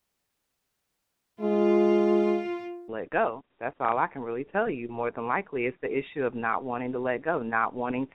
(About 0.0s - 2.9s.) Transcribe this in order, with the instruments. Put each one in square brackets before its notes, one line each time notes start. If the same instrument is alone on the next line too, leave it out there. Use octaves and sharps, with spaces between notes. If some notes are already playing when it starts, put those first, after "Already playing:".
[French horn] G#3 [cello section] F4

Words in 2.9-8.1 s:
let go. That's all I can really tell you. More than likely, it's the issue of not wanting to let go, not wanting